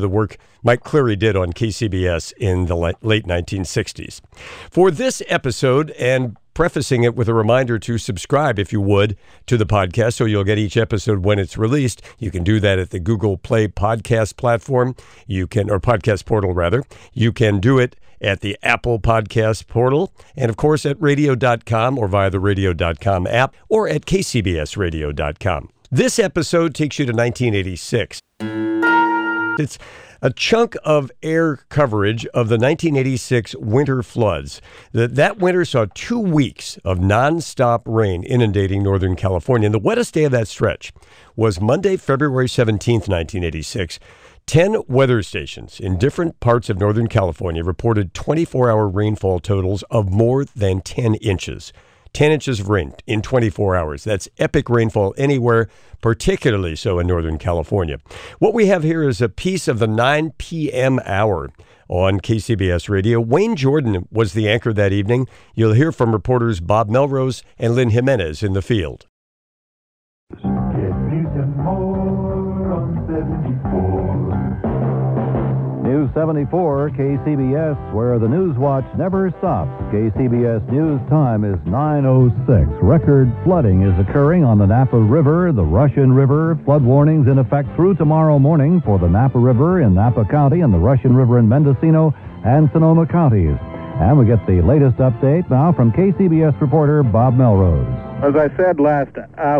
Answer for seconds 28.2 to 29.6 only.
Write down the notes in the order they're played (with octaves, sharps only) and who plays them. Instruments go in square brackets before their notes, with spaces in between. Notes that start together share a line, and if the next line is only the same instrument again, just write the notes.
[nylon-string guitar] A2
[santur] A#4 A#5